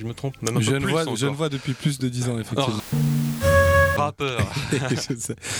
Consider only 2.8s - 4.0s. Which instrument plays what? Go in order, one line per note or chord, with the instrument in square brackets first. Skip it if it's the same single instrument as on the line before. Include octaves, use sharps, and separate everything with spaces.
[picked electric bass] D3 A#3
[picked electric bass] F1 D#2 [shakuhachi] C#5